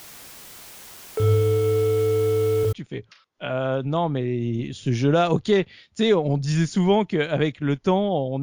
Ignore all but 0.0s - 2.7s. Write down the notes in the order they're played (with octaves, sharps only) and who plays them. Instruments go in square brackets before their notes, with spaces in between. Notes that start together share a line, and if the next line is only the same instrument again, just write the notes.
[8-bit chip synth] G#2 A4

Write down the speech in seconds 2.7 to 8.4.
Tu fais euh, non mais ce jeu-là, ok, tu sais, on disait souvent qu'avec le temps, on